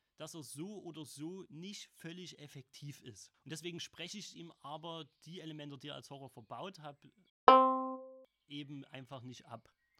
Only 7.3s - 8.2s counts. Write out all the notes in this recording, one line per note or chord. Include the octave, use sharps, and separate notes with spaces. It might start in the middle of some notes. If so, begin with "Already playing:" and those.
C4